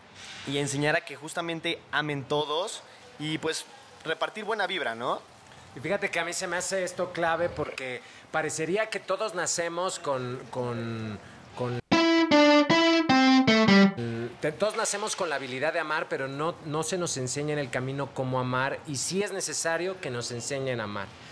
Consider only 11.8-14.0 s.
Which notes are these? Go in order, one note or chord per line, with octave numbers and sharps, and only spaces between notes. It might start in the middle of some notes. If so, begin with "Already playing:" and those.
E4
D4
E4
C4
A3
G3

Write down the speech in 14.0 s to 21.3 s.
todos nacemos con la habilidad de amar, pero no, no se nos enseña en el camino cómo amar y sí es necesario que nos enseñen a amar.